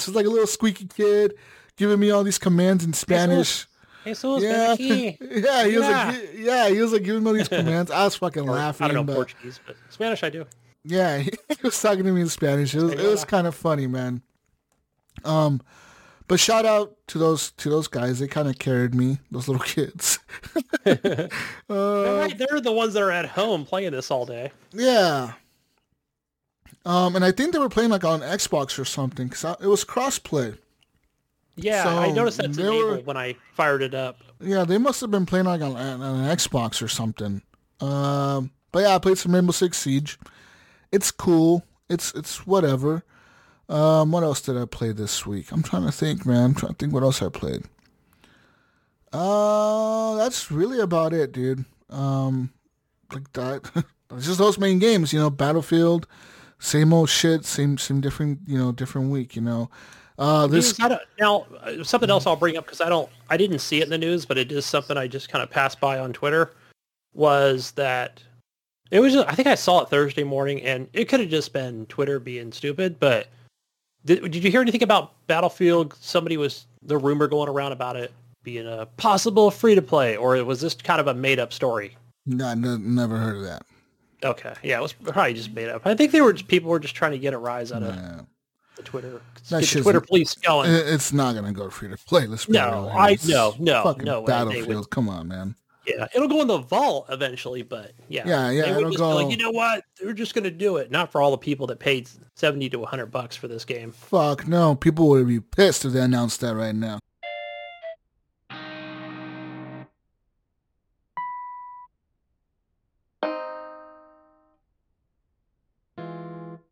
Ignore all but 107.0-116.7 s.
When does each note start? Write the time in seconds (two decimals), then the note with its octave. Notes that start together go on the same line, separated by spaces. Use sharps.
107.23 D5 F5
107.82 E5
108.50 C2 D#4
111.17 B5
113.23 C4 D#4
115.98 E3 G#3 F4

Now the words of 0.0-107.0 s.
So it's like a little squeaky kid giving me all these commands in Spanish. Jesus, Yeah, yeah. yeah, he was like, yeah, he was like giving me all these commands. I was fucking laughing. I don't know but- Portuguese, but Spanish I do. Yeah, he was talking to me in Spanish. It was, it was kind of funny, man. Um, but shout out to those to those guys. They kind of carried me. Those little kids. They're, right, they're the ones that are at home playing this all day. yeah. Um, and I think they were playing like on Xbox or something because it was crossplay. Yeah, So, I noticed enabled were- when I fired it up. Yeah, they must have been playing like on, on an Xbox or something. Um, but yeah, I played some Rainbow Six Siege. It's cool. It's it's whatever. Um, what else did I play this week? I'm trying to think, man. I'm trying to think what else I played. Uh, that's really about it, dude. Um, like that. it's just those main games, you know. Battlefield, same old shit, same same different, you know, different week, you know. Uh, this now, uh, something else I'll bring up because I don't, I didn't see it in the news, but it is something I just kind of passed by on Twitter. Was that it was? Just, I think I saw it Thursday morning, and it could have just been Twitter being stupid. But did, did you hear anything about Battlefield? Somebody was the rumor going around about it being a possible free to play, or was this kind of a made up story? no, no, never heard of that. Okay, yeah, it was probably just made up. I think they were people were just trying to get a rise out of Yeah. the Twitter, That the Twitter police going. It's not gonna go free to play. Let's be No, real. I- no, no, no Battlefield. would- Come on, man. Yeah, it'll go in the vault eventually, but yeah, Yeah, yeah, They it'll just be like, you know what? They're just gonna do it, not for all the people that paid seventy to hundred bucks for this game. Fuck no. People would be pissed if they announced that right now.